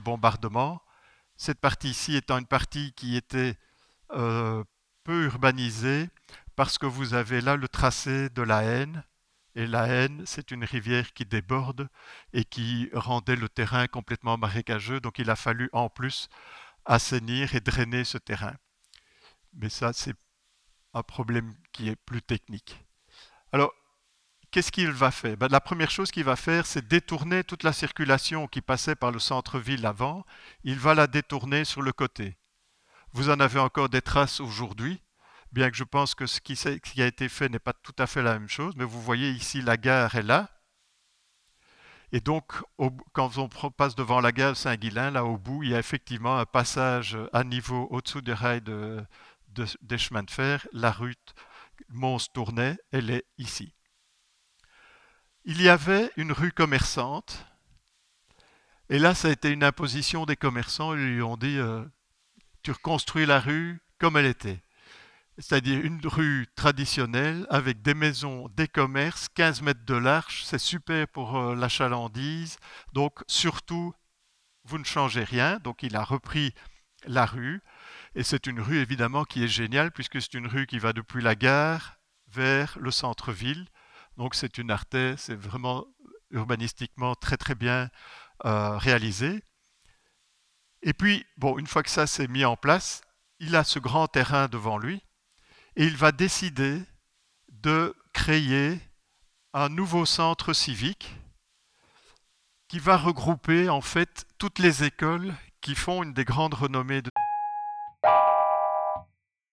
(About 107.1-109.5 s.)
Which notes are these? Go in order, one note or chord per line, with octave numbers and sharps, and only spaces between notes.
G#5
D#5 F5 G5 G#5 B5 D6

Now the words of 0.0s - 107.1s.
bombardements. Cette partie ici étant une partie qui était euh, peu urbanisée parce que vous avez là le tracé de la Haine. Et la Haine, c'est une rivière qui déborde et qui rendait le terrain complètement marécageux. Donc il a fallu en plus assainir et drainer ce terrain. Mais ça, c'est un problème qui est plus technique. Alors, qu'est-ce qu'il va faire? Ben, La première chose qu'il va faire, c'est détourner toute la circulation qui passait par le centre-ville avant. Il va la détourner sur le côté. Vous en avez encore des traces aujourd'hui, bien que je pense que ce qui, a été fait n'est pas tout à fait la même chose. Mais vous voyez ici, la gare est là. Et donc, quand on passe devant la gare Saint-Guilain, là au bout, il y a effectivement un passage à niveau au-dessous des rails des chemins de fer. La rue Mons-Tournai, elle est ici. Il y avait une rue commerçante, et là, ça a été une imposition des commerçants. Ils lui ont dit euh, Tu reconstruis la rue comme elle était. C'est-à-dire une rue traditionnelle avec des maisons, des commerces, 15 mètres de large. C'est super pour euh, la chalandise. Donc, surtout, vous ne changez rien. Donc, il a repris la rue. Et c'est une rue évidemment qui est géniale puisque c'est une rue qui va depuis la gare vers le centre-ville. Donc c'est une artère, c'est vraiment urbanistiquement très très bien euh, réalisé. Et puis, bon, une fois que ça s'est mis en place, il a ce grand terrain devant lui et il va décider de créer un nouveau centre civique qui va regrouper en fait toutes les écoles qui font une des grandes renommées de